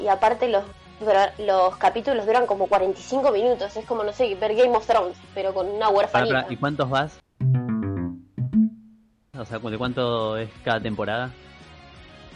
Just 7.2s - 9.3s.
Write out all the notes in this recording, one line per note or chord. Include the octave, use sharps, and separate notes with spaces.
C3
B2
A2
G2
F2
B2
A3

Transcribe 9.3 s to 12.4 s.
O sea, ¿de cuánto es cada temporada?